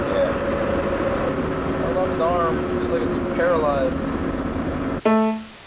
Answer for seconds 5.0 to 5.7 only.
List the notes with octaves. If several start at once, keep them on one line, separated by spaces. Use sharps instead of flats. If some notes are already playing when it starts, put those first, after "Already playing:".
A3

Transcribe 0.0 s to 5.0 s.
Yeah. My left arm feels like it's paralyzed.